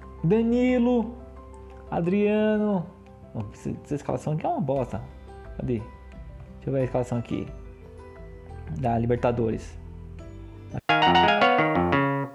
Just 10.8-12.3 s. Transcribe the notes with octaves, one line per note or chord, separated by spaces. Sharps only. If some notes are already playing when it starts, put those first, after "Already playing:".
D#3 F5 G#5
F#5 A#5
F2
F#5 A#5
G#3 F5 G#5
B3 C#5 F5
D#3
F2
C#3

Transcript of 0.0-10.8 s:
Danilo. Adriano. Essa escalação aqui é uma bosta. Cadê? Deixa eu ver a escalação aqui. Da Libertadores. Na